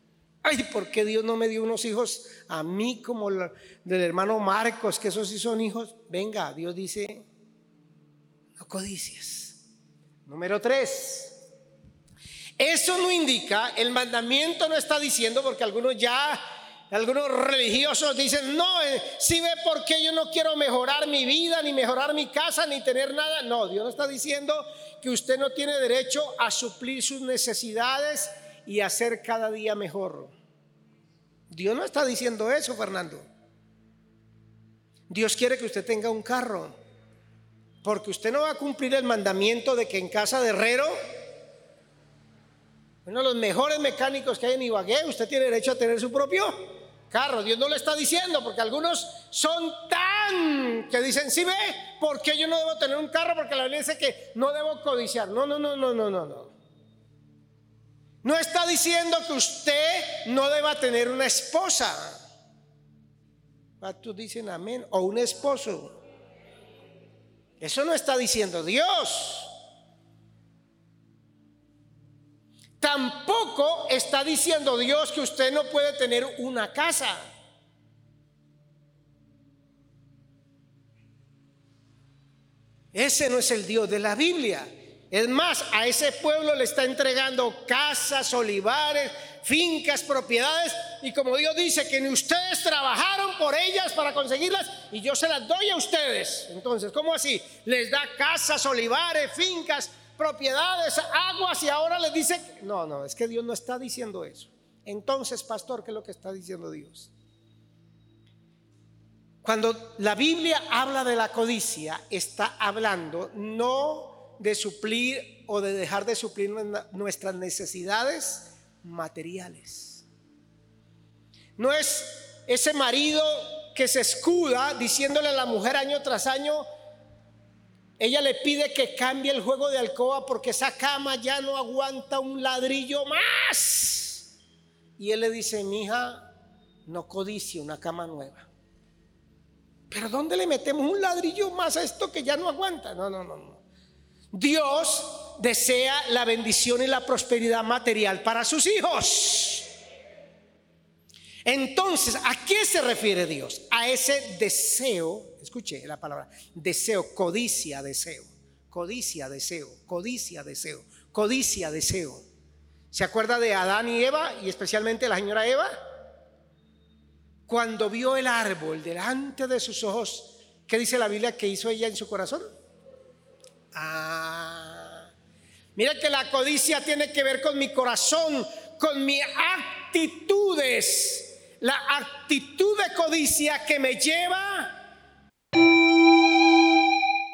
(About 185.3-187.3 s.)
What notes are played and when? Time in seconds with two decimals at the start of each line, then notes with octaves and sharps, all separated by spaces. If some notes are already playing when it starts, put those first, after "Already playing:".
185.55 E4 G5